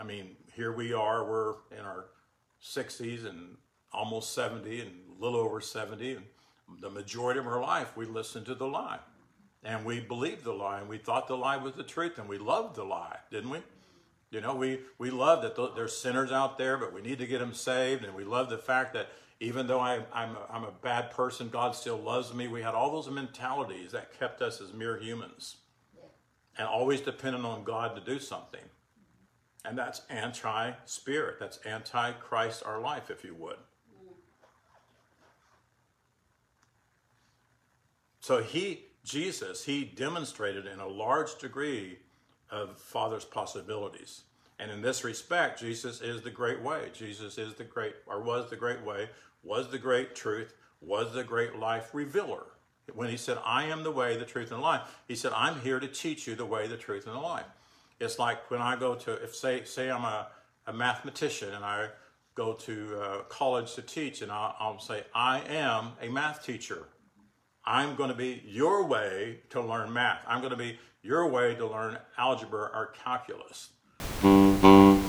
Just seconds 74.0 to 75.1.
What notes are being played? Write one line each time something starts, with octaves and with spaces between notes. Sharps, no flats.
G2
G2